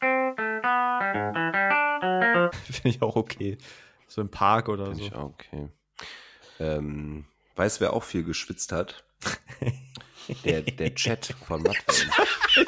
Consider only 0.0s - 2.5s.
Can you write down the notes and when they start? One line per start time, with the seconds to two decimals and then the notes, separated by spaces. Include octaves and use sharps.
0.02 C4
0.38 A3
0.64 B3
1.01 G3
1.14 G#2
1.36 E3
1.54 G3
1.70 D4
2.02 F#3
2.22 A#3
2.34 F3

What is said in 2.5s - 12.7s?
Finde ich auch okay. So im Park oder Fänd so. Finde ich auch okay. Ähm, weißt wer auch viel geschwitzt hat? Der, der Chat von Mudvayne.